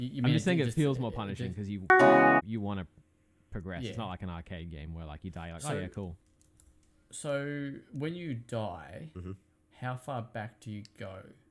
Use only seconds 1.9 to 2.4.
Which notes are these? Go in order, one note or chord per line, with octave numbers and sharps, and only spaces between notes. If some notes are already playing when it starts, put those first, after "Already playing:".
Already playing: F#4
C#3 E3 G#3 B3